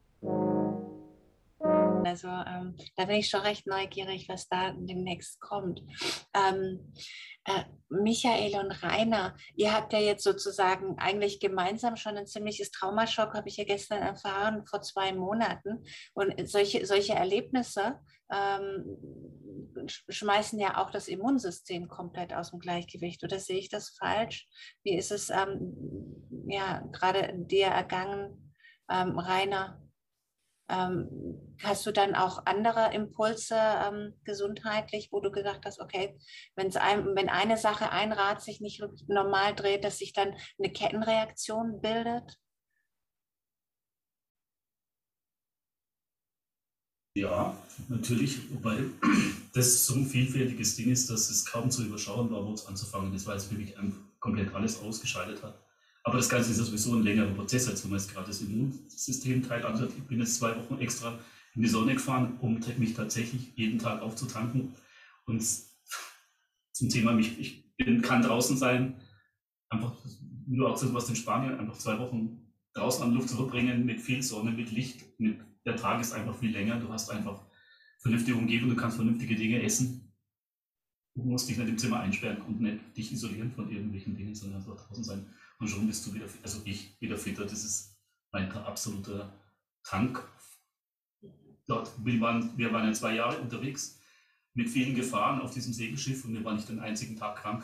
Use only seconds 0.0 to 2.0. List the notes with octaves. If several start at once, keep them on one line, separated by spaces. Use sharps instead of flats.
G#2 D#3 F#3
G#2 F#3 D#4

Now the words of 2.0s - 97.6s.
Also ähm, da bin ich schon recht neugierig, was da demnächst kommt. Ähm, äh, Michael und Rainer, ihr habt ja jetzt sozusagen eigentlich gemeinsam schon ein ziemliches Traumaschock, habe ich ja gestern erfahren, vor zwei Monaten. Und solche, solche Erlebnisse ähm, schmeißen ja auch das Immunsystem komplett aus dem Gleichgewicht. Oder sehe ich das falsch? Wie ist es ähm, ja gerade dir ergangen, ähm, Rainer? Ähm, hast du dann auch andere Impulse ähm, gesundheitlich, wo du gesagt hast, okay, wenn's ein, wenn eine Sache, ein Rad sich nicht normal dreht, dass sich dann eine Kettenreaktion bildet? Ja, natürlich, wobei das so ein vielfältiges Ding ist, dass es kaum zu überschauen war, wo es anzufangen ist, weil es wirklich komplett alles ausgeschaltet hat. Aber das Ganze ist ja sowieso ein längerer Prozess, als wenn man jetzt gerade das Immunsystem teilt. Also ich bin jetzt zwei Wochen extra in die Sonne gefahren, um mich tatsächlich jeden Tag aufzutanken. Und zum Thema, mich, ich bin, kann draußen sein, einfach, du auch gesagt hast, in Spanien, einfach zwei Wochen draußen an Luft zu verbringen, mit viel Sonne, mit Licht, mit, der Tag ist einfach viel länger, du hast einfach vernünftige Umgebung, du kannst vernünftige Dinge essen. Du musst dich nicht im Zimmer einsperren und nicht dich isolieren von irgendwelchen Dingen, sondern einfach draußen sein. Und schon bist du wieder, also ich wieder fitter. Das ist mein absoluter Tank. Dort, wir, waren, wir waren ja zwei Jahre unterwegs mit vielen Gefahren auf diesem Segelschiff und wir waren nicht den einzigen Tag krank.